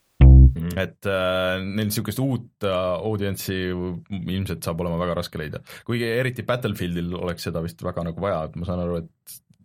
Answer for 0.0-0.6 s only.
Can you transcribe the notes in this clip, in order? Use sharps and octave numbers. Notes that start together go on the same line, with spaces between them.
C2